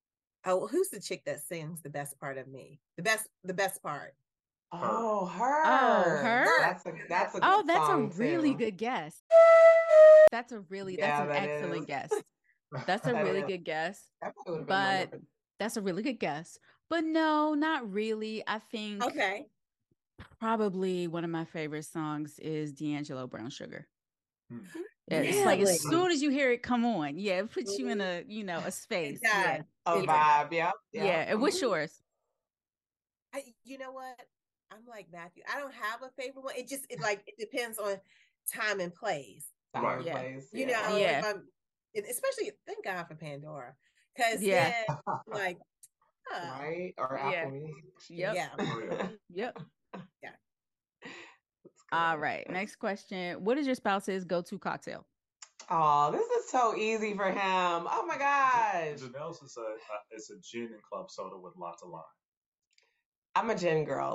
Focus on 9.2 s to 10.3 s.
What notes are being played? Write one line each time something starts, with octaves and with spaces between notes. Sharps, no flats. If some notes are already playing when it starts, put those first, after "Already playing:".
E5
D#5